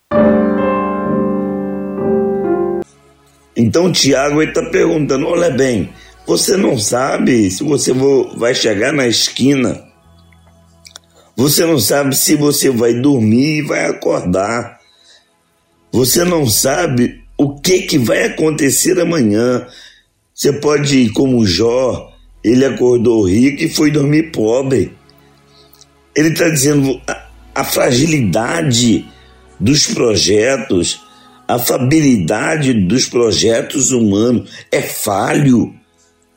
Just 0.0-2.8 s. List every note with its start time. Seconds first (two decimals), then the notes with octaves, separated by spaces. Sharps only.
0.11 D2 D3 G3 C4 D5
0.58 C5
1.04 D2 D3 G3 C4
1.98 D2 D3 G3 C4 G4
2.44 F4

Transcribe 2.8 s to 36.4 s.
Então Tiago está perguntando: olha bem, você não sabe se você vai chegar na esquina, você não sabe se você vai dormir e vai acordar, você não sabe o que, que vai acontecer amanhã. Você pode ir como Jó, ele acordou rico e foi dormir pobre. Ele está dizendo a, a fragilidade dos projetos, a fabilidade dos projetos humanos é falho.